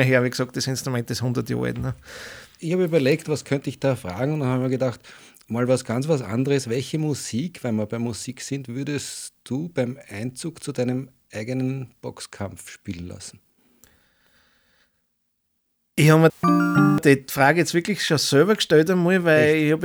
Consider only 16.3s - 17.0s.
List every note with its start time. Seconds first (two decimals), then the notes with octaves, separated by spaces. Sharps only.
16.43 F3 D4 D6
16.60 F6
16.75 D3 G3 D4 F6